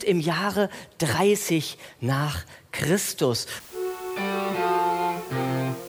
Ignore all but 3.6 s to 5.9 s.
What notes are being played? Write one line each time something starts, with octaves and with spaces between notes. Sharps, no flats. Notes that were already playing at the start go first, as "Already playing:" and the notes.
F#4 A4
G3 D5
F3
C3 F3 A#4